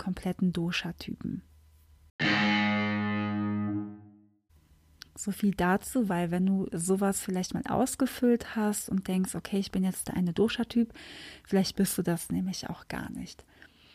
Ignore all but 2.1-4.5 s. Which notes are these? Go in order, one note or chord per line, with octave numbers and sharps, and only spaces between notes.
D#2 G#2